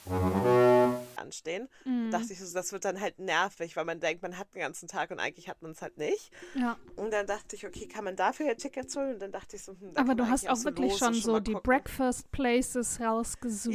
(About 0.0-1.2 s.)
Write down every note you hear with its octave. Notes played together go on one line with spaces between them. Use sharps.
F#2
F#2
G2
B2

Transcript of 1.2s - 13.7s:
Anstehen, Mhm. dachte ich so, das wird dann halt nervig, weil man denkt, man hat den ganzen Tag und eigentlich hat man es halt nicht. Ja. Und dann dachte ich, okay, kann man dafür ja Tickets holen? Und dann dachte ich so, hm, da Aber kann du man hast auch wirklich schon so die gucken. Breakfast Places rausgesucht.